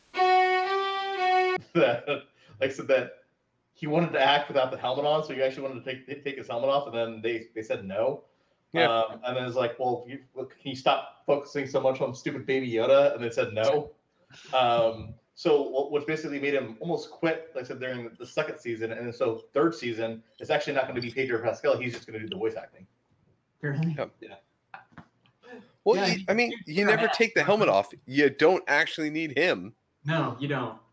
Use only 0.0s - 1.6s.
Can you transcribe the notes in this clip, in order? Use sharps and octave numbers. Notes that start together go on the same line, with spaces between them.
F#4
G4
F#4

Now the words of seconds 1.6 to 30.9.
that, like I said, that he wanted to act without the helmet on, so he actually wanted to take take his helmet off, and then they they said no. Yeah. Um, and then it's like, well, you, can you stop focusing so much on stupid Baby Yoda? And they said no. Um, so what- which basically made him almost quit, like I said, during the second season. And so third season, it's actually not going to be Pedro Pascal. He's just going to do the voice acting. Really? Well, Yeah, you- I mean, you never take the helmet off. You don't actually need him. No, you don't.